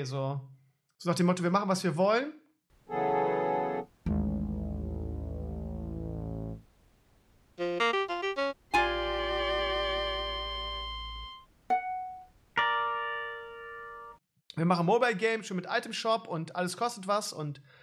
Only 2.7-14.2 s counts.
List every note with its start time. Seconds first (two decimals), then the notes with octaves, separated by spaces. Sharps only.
2.89 C#3 E3 F#3 B3 G#4 A4
4.06 A1 D#2 G#3
7.59 F3
7.80 A#3
7.93 G4
8.09 F4
8.22 G4
8.37 C#4
8.74 A1 F4 G4 D5 G#5 C6
11.70 F#5
12.58 A#4 D5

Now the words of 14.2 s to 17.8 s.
Wir machen Mobile Games schon mit Item Shop und alles kostet was und